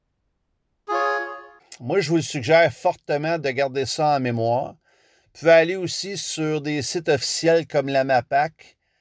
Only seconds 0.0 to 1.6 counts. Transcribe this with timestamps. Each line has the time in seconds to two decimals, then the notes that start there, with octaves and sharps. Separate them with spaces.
0.88 G#4
0.91 F4
0.94 C#5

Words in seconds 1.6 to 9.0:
moi, je vous le suggère fortement de garder ça en mémoire. Vous pouvez aller aussi sur des sites officiels comme la MAPAC,